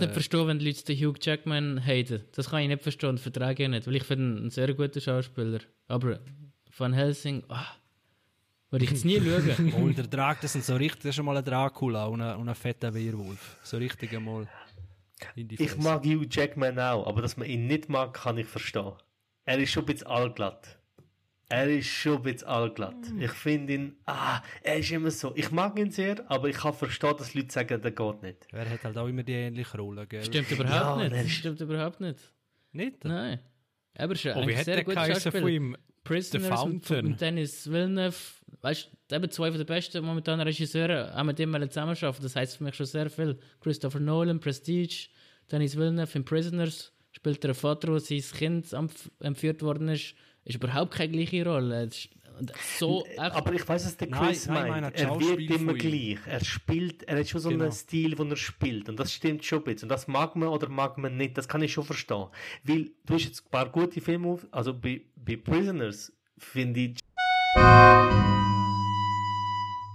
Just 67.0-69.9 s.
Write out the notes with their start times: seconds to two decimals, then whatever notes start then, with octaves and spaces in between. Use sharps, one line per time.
67.18 F#5
67.56 A2 B3 F#4 C5 D#5
68.10 G#2 G3 B5